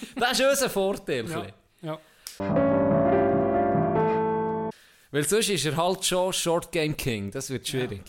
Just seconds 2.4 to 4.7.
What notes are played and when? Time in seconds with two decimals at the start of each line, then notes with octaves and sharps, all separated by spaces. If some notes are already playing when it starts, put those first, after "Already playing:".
Already playing: G2
2.49 A1
2.56 C#4
2.71 G2
2.91 A1
3.05 F4
3.12 E3 G4
3.33 A1
3.53 G2 F4
3.75 A1
3.95 E3 A3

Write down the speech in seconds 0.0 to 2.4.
Das ist unser Vorteil. ein Ja, ja.